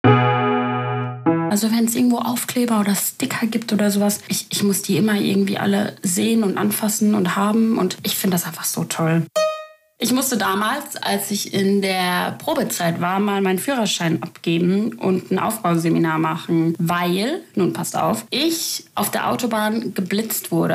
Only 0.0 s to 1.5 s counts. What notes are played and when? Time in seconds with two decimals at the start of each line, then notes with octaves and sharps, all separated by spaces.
0.04 B2 G#4
1.26 E3